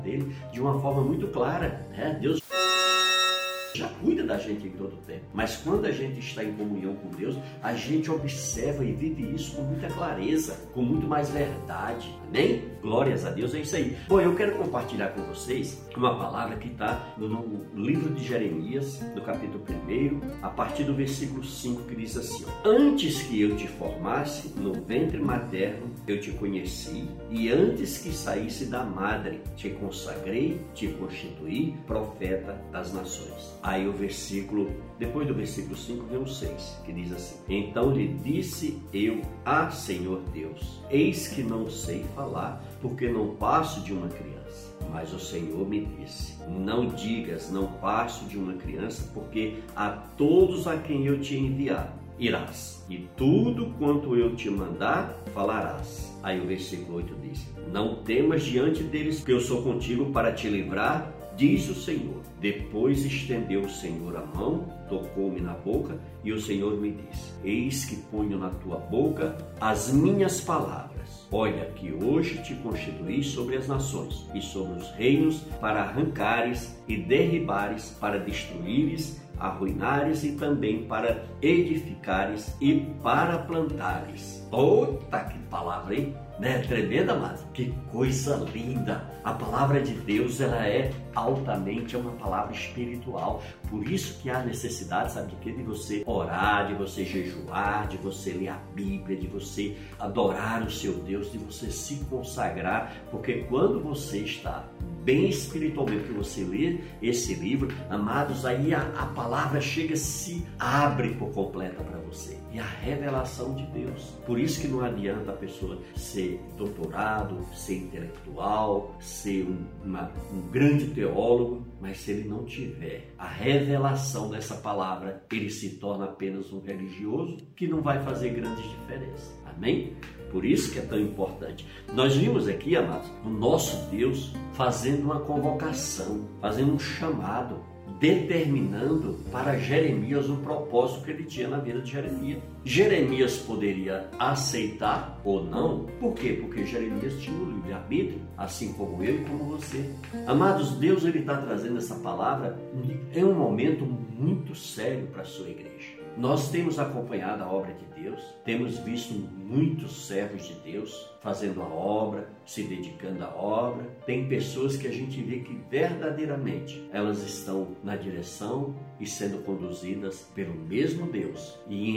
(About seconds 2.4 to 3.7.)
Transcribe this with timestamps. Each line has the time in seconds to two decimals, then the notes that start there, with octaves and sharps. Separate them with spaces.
2.52 F#4 C#5 E6 A#6